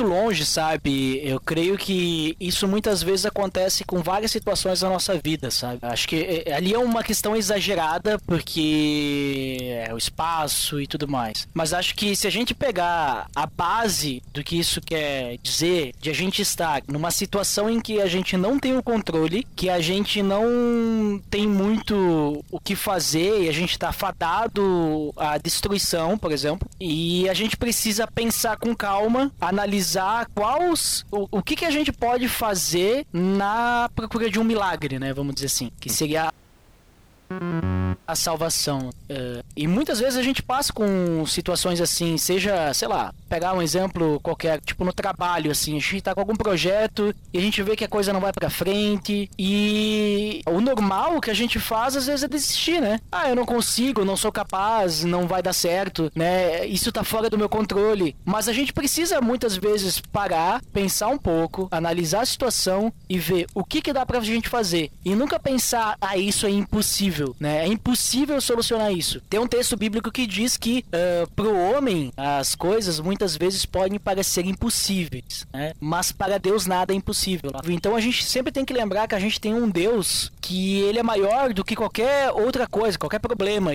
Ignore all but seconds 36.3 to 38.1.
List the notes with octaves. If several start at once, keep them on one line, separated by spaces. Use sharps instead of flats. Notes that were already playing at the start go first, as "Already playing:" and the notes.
F#3
F3
E3
F#2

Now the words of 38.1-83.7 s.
a salvação. Uh, e muitas vezes a gente passa com situações assim, seja, sei lá, pegar um exemplo qualquer, tipo no trabalho, assim, a gente tá com algum projeto e a gente vê que a coisa não vai pra frente e o normal que a gente faz às vezes é desistir, né? Ah, eu não consigo, não sou capaz, não vai dar certo, né? Isso tá fora do meu controle. Mas a gente precisa muitas vezes parar, pensar um pouco, analisar a situação e ver o que que dá pra gente fazer. E nunca pensar, ah, isso é impossível, né? É impossível solucionar isso. Tem um texto bíblico que diz que uh, pro homem as coisas muitas vezes podem parecer impossíveis, né? Mas para Deus nada é impossível. Então a gente sempre tem que lembrar que a gente tem um Deus que ele é maior do que qualquer outra coisa, qualquer problema.